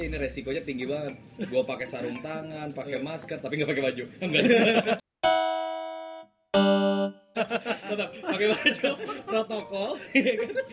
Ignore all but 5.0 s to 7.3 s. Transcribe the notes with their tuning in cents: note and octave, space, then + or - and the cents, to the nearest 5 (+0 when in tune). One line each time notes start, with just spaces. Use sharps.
E4 -30 F#5 +0
G3 +15 D4 +0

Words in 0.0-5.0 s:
Ini resikonya tinggi banget. Gue pakai sarung tangan pakai masker tapi nggak pakai baju. Enggak.